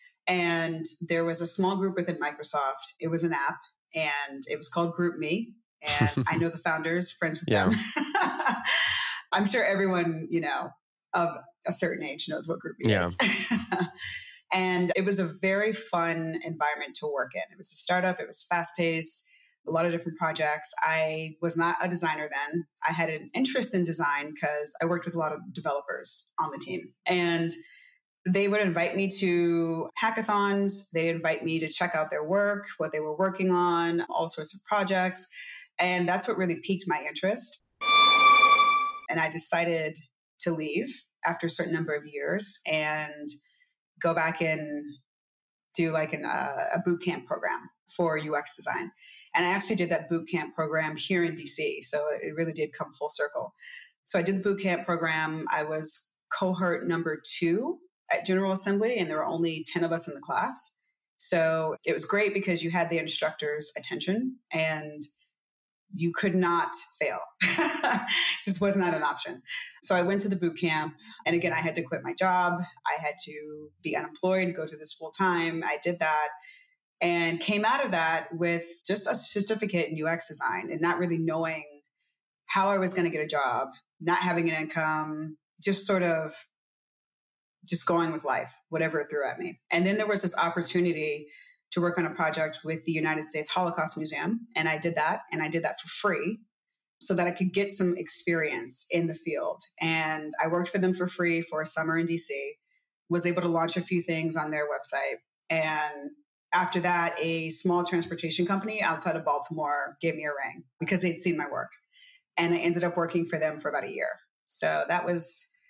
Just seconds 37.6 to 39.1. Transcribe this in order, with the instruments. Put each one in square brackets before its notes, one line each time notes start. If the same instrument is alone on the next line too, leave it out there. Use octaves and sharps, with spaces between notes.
[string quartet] D6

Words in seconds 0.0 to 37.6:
And there was a small group within Microsoft. It was an app and it was called GroupMe and I know the founders, friends with yeah. them. I'm sure everyone, you know, of a certain age knows what group yeah. is. and it was a very fun environment to work in. It was a startup, it was fast paced, a lot of different projects. I was not a designer then. I had an interest in design because I worked with a lot of developers on the team. And they would invite me to hackathons. They'd invite me to check out their work, what they were working on, all sorts of projects. And that's what really piqued my interest.